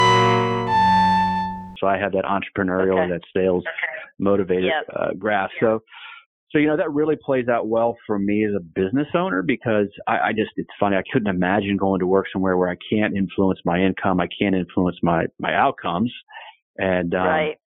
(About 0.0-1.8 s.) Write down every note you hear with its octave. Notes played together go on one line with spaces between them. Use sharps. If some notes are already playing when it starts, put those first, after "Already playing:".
Already playing: A#2 F#3 A#3 B5
F#2 A5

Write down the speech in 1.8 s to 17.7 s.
So I have that entrepreneurial, Okay. that sales motivated Yep. uh, graph. So so you know that really plays out well for me as a business owner because I, I just it's funny I couldn't imagine going to work somewhere where I can't influence my income, I can't influence my my outcomes, and um, Right.